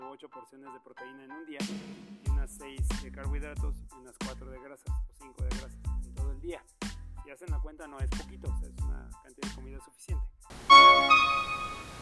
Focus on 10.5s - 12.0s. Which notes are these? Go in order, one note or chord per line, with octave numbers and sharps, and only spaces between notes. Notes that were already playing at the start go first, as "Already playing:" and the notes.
G#3 C#4 F4 C#6
D#6